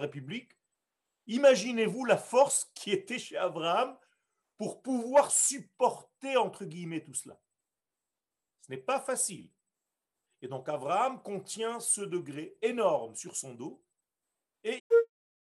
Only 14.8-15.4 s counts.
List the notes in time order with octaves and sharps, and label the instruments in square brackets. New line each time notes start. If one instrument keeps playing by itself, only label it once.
[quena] A#4